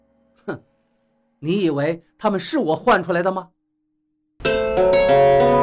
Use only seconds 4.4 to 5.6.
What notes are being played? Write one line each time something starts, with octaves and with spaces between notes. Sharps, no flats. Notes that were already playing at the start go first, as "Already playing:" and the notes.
A3 C5
F#3
C#5
C#3
B3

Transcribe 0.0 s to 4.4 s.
：“哼，你以为他们是我换出来的吗？